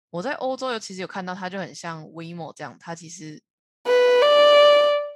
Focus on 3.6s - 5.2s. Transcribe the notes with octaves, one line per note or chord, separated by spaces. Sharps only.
B4
D5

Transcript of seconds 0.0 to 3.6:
我在欧洲有其实有看到，它就很像 WeMo 这样，它其实